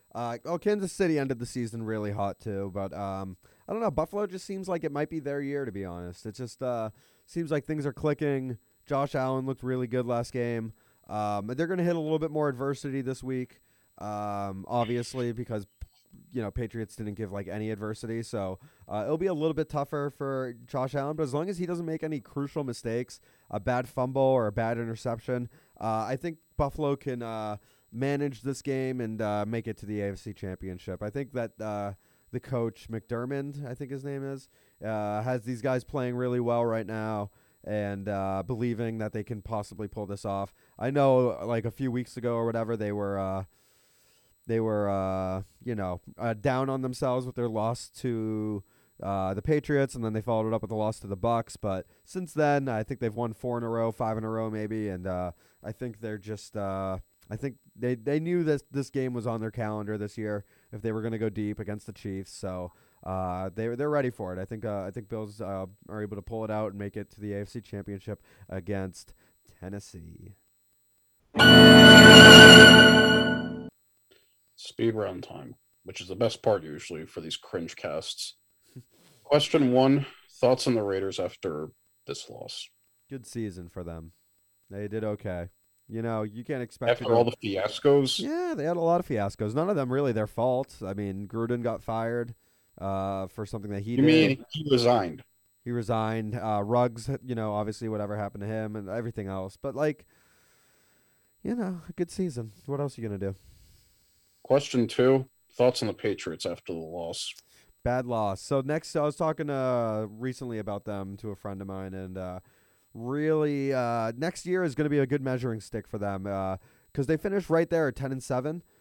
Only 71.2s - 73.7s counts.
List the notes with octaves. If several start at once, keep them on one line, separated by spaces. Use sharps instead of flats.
F2 B2 D3 A3 F#6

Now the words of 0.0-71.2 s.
Uh, oh, Kansas City ended the season really hot too, but um, I don't know. Buffalo just seems like it might be their year, to be honest. It just uh, seems like things are clicking. Josh Allen looked really good last game. Um, they're going to hit a little bit more adversity this week, um, obviously, because you know Patriots didn't give like any adversity, so uh, it'll be a little bit tougher for Josh Allen. But as long as he doesn't make any crucial mistakes, a bad fumble or a bad interception, uh, I think Buffalo can uh, manage this game and uh, make it to the AFC Championship. I think that uh, the coach McDermott, I think his name is, uh, has these guys playing really well right now and uh, believing that they can possibly pull this off. I know, like a few weeks ago or whatever, they were uh, they were uh, you know uh, down on themselves with their loss to uh, the Patriots, and then they followed it up with a loss to the Bucks. But since then, I think they've won four in a row, five in a row, maybe, and uh, I think they're just. I think they, they knew that this game was on their calendar this year if they were going to go deep against the Chiefs. So uh, they they're ready for it. I think uh, I think Bills uh, are able to pull it out and make it to the AFC Championship against Tennessee.